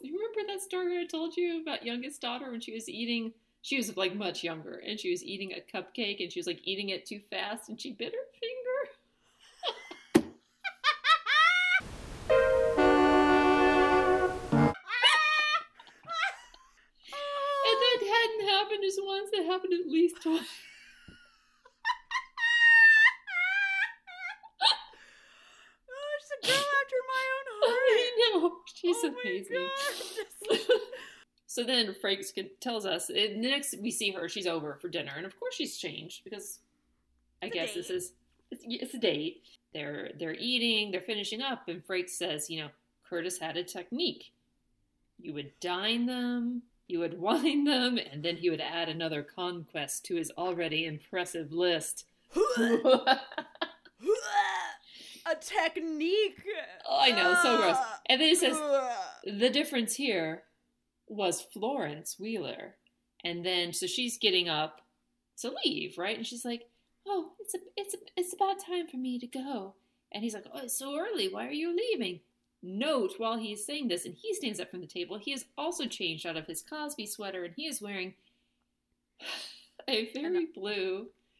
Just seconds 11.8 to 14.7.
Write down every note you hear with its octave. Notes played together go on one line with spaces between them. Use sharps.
A#4 C5 D#5
D4 F#4
F#2 D3 A#3